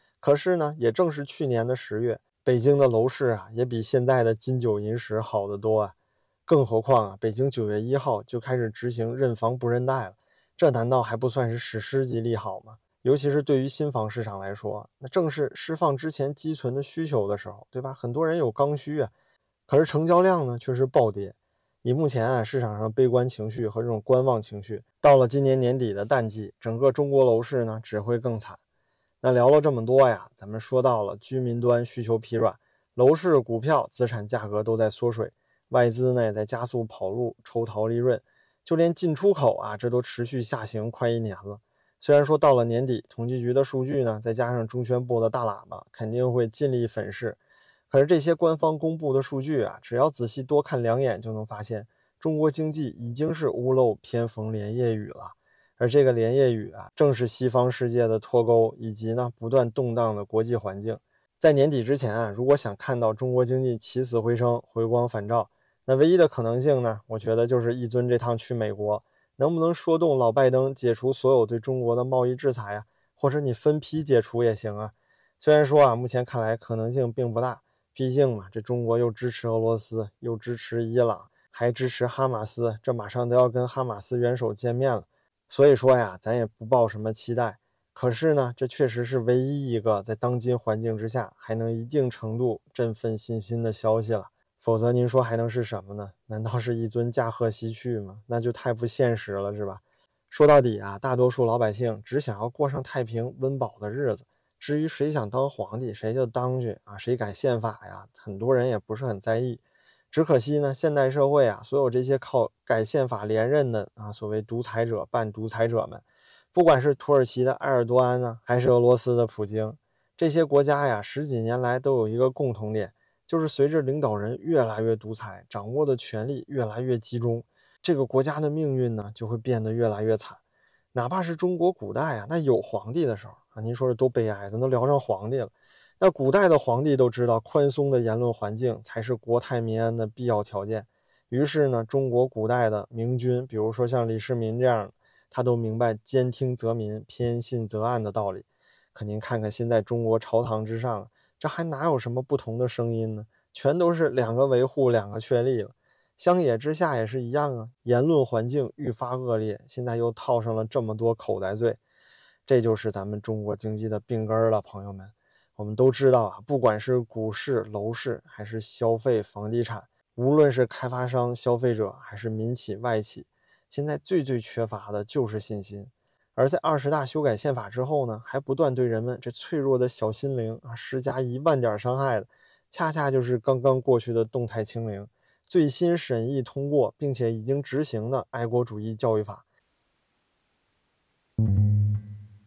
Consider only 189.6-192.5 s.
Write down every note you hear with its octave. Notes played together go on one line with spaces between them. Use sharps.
A2
G2
G#2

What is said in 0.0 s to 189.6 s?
可是呢，也正是去年的十月，北京的楼市啊，也比现在的金九银十好得多啊。更何况啊，北京九月一号就开始执行认房不认贷了，这难道还不算是史诗级利好吗？尤其是对于新房市场来说，那正是释放之前积存的需求的时候，对吧？很多人有刚需啊，可是成交量呢却是暴跌。以目前啊市场上悲观情绪和这种观望情绪，到了今年年底的淡季，整个中国楼市呢只会更惨。那聊了这么多呀，咱们说到了居民端需求疲软，楼市、股票、资产价格都在缩水，外资呢也在加速跑路抽逃利润，就连进出口啊，这都持续下行快一年了。虽然说到了年底，统计局的数据呢，再加上中宣部的大喇叭，肯定会尽力粉饰。可是这些官方公布的数据啊，只要仔细多看两眼，就能发现中国经济已经是屋漏偏逢连夜雨了。而这个连夜雨啊，正是西方世界的脱钩，以及呢不断动荡的国际环境。在年底之前啊，如果想看到中国经济起死回生、回光返照，那唯一的可能性呢，我觉得就是一尊这趟去美国，能不能说动老拜登解除所有对中国的贸易制裁啊？或者你分批解除也行啊。虽然说啊，目前看来可能性并不大，毕竟嘛，这中国又支持俄罗斯，又支持伊朗，还支持哈马斯，这马上都要跟哈马斯元首见面了。所以说呀，咱也不抱什么期待。可是呢，这确实是唯一一个在当今环境之下还能一定程度振奋信心的消息了。否则您说还能是什么呢？难道是一尊驾鹤西去吗？那就太不现实了，是吧？说到底啊，大多数老百姓只想要过上太平温饱的日子。至于谁想当皇帝，谁就当去啊！谁改宪法呀？很多人也不是很在意。只可惜呢，现代社会啊，所有这些靠改宪法连任的啊，所谓独裁者、半独裁者们，不管是土耳其的埃尔多安呢，还是俄罗斯的普京，这些国家呀，十几年来都有一个共同点，就是随着领导人越来越独裁，掌握的权力越来越集中，这个国家的命运呢，就会变得越来越惨。哪怕是中国古代啊，那有皇帝的时候啊，您说这多悲哀，咱都聊上皇帝了。那古代的皇帝都知道，宽松的言论环境才是国泰民安的必要条件。于是呢，中国古代的明君，比如说像李世民这样，他都明白兼听则明，偏信则暗的道理。可您看看现在中国朝堂之上，这还哪有什么不同的声音呢？全都是两个维护，两个确立了。乡野之下也是一样啊，言论环境愈发恶劣，现在又套上了这么多口袋罪，这就是咱们中国经济的病根了，朋友们。我们都知道啊，不管是股市、楼市，还是消费、房地产，无论是开发商、消费者，还是民企、外企，现在最最缺乏的就是信心。而在二十大修改宪法之后呢，还不断对人们这脆弱的小心灵啊施加一万点伤害的，恰恰就是刚刚过去的动态清零。最新审议通过并且已经执行的《爱国主义教育法》，